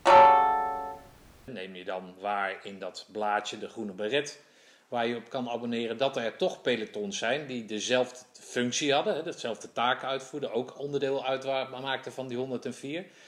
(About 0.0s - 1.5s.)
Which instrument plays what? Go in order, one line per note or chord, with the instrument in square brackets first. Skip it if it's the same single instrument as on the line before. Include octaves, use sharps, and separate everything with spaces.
[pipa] C#3 F#3 G3 A4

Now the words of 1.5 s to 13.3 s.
neem je dan waar in dat blaadje, de groene beret, waar je op kan abonneren, dat er toch pelotons zijn die dezelfde functie hadden, hè, dezelfde taken uitvoerden, ook onderdeel uitmaakten van die 104,